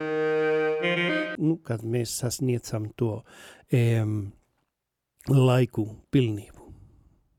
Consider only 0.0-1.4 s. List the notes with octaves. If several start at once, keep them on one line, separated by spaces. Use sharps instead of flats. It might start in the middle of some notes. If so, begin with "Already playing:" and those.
Already playing: D#3
F3
F3
D#4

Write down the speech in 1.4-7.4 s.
nu, kad mēs sasniedzam to um, laiku pilnību.